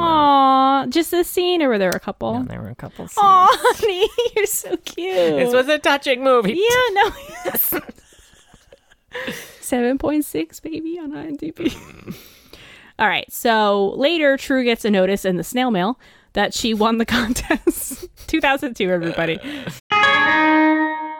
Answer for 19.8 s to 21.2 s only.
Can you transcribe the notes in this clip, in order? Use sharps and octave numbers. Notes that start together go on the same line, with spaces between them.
G#4
C#5
D4
D#4